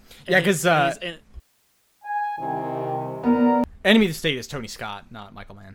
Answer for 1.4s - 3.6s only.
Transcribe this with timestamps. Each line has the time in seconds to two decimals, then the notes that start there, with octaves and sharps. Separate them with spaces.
2.04 G#5
2.39 C2 C3 D#3
3.23 B3 A#4 D5 A#5